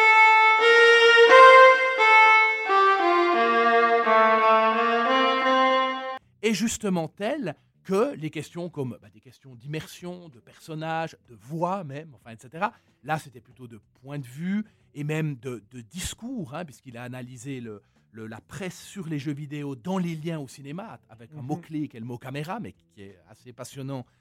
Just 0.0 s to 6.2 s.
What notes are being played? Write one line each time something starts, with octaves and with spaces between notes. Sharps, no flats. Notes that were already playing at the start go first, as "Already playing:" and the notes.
Already playing: A4
A#4
C5
A4
G4
F4
A#3
A3
A3
A#3
C4
C4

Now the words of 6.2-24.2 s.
est justement telle que les questions comme bah, des questions d'immersion, de personnages, de voix même, enfin, etc. Là, c'était plutôt de point de vue et même de, de discours, hein, puisqu'il a analysé le, le- la presse sur les jeux vidéo dans les liens au cinéma, avec un Mhm. mot-clé qui est le mot caméra, mais qui est assez passionnant